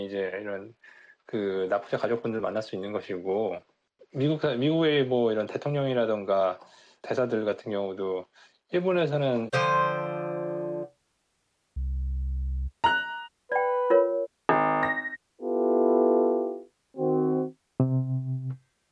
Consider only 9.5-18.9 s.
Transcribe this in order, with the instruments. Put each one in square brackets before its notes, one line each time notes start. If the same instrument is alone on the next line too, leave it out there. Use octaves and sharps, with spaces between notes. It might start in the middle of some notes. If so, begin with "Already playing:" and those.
[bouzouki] D3 F3 C5 G5
[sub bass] C2
[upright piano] A#5 F#6
[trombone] B4 [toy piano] D5 G5
[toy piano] F4 A#4 C#5
[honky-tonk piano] G#1
A#6
[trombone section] B3 E4 F4 G4 A4 B4
D#3 C4 F#4
[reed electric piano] C3